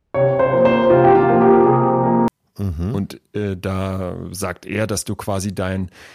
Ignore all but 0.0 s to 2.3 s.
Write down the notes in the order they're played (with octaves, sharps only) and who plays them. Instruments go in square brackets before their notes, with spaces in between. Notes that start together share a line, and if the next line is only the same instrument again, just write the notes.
[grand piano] C3 [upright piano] C#5
[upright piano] C5
[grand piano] F3 A#3
[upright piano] C5
[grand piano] C3 [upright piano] F4
[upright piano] G4
F4
[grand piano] F3 A#3
[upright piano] G4
[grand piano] C3 [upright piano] G#4
[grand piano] F3 A#3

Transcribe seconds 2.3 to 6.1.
Mhm. Und äh, da sagt er, dass du quasi dein